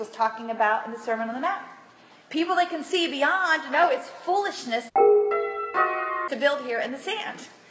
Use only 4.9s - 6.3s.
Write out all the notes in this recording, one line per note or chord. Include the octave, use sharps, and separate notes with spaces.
G#4 A#4 G5
E5
F4 F#4 D#5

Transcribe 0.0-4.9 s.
was talking about in the Sermon on the Mount. People that can see beyond know it's foolishness